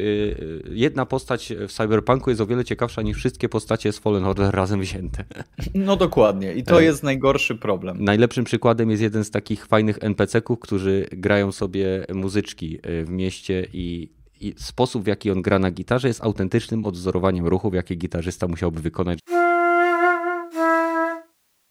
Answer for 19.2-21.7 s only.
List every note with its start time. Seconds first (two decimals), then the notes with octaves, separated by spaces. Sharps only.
19.29 F4
20.53 E4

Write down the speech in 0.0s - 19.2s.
y, y, Jedna postać w Cyberpunku jest o wiele ciekawsza niż wszystkie postacie z Fallen Order razem wzięte. No dokładnie i to jest najgorszy problem. Najlepszym przykładem jest jeden z takich fajnych NPC-ków, którzy grają sobie muzyczki w mieście i sposób, w jaki on gra na gitarze, jest autentycznym odwzorowaniem ruchów, jakie gitarzysta musiałby wykonać,